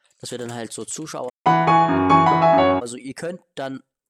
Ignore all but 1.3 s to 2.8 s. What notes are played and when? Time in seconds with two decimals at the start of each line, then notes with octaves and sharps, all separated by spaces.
1.46 E3 F#5 B5
1.67 E3 G#5 C#6
1.88 F#2
2.10 E3 G#5 C#6
2.26 E3 F#5 B5
2.41 E5 G#5
2.53 F#2
2.58 C#5 F#5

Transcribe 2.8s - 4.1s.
Also ihr könnt dann